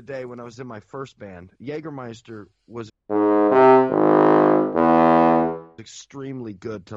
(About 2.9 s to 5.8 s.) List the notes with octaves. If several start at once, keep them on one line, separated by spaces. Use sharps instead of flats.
G#2
C3
G#1
E2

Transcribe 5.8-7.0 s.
extremely good to